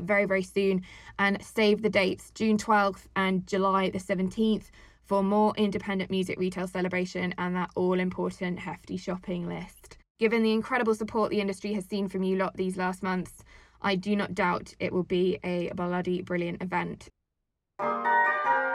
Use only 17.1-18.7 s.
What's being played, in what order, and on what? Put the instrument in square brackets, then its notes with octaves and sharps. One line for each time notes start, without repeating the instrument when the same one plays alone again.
[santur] G3 A#3 G#4 C6
F#5 A5 A#5
G4 D5 F#5
C4 A#4 C5 G#5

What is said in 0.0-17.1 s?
very, very soon. And save the dates June 12th and July the 17th for more independent music retail celebration and that all important hefty shopping list. Given the incredible support the industry has seen from you lot these last months, I do not doubt it will be a bloody brilliant event.